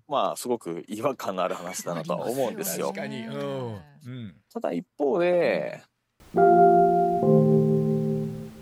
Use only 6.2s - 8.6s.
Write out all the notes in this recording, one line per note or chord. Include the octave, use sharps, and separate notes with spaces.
F3 A#3 F4 G4 F5
A#2 D#3 A3 G4 C5